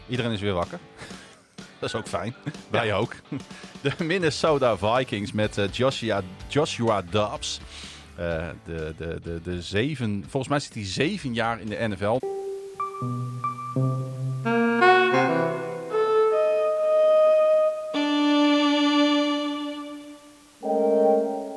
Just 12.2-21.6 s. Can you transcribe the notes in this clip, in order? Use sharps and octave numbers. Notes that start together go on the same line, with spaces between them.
G4
D6
B2
D6
C3
A#3
F#4
C3
E3
A4
D#5
D#5
D4 D5
G#3 A3 C#4 A#4 D#5 G5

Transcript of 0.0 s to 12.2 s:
Iedereen is weer wakker. Dat is ook fijn. Wij ook. De Minnesota Vikings met eh, Joshua, Joshua Dobbs. Eh, de, de, de, de zeven, volgens mij zit hij zeven jaar in de NFL